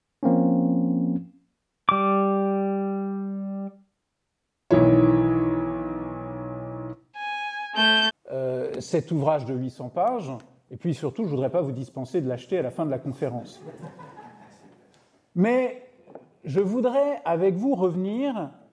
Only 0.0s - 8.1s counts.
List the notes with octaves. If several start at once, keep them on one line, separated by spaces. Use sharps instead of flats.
F3 A#3 C4 C#4
G3 D6
B1 D#3 E3 E4 C#5
G#5
A3 G6